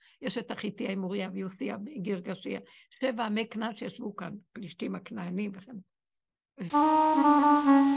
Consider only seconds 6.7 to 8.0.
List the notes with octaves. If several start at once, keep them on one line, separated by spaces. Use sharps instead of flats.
D4
D#4
C#4
D4
C#4
D4
C#4